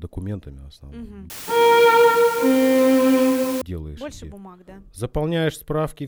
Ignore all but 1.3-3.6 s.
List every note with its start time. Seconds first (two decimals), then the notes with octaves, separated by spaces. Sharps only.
1.50 A#4
2.40 C4